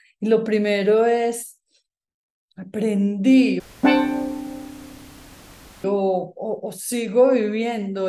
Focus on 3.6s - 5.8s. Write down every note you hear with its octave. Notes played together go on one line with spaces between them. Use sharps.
C4 D4 C5 F#5 G5 A5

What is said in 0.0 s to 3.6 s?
y lo primero es, aprendí